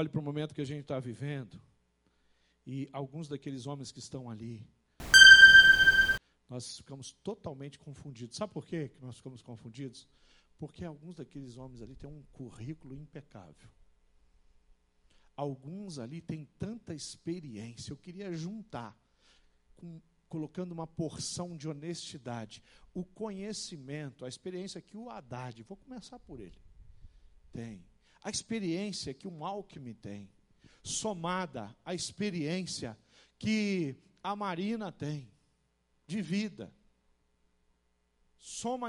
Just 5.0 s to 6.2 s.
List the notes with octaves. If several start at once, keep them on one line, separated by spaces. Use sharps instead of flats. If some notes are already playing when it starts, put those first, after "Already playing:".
G6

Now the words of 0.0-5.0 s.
olho para o momento que a gente está vivendo, e alguns daqueles homens que estão ali,